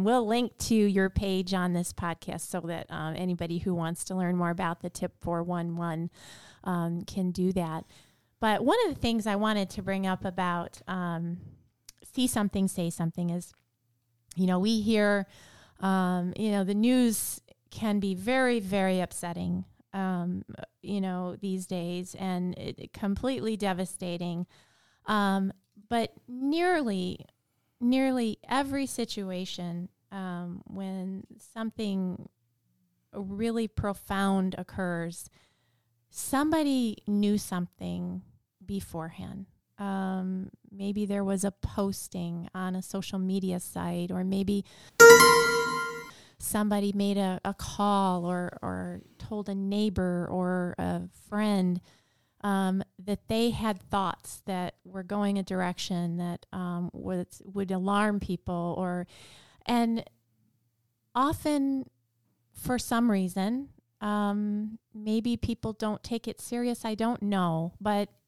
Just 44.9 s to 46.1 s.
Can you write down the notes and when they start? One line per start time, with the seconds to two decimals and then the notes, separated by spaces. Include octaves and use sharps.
45.00 A#4
45.10 B5
45.20 C6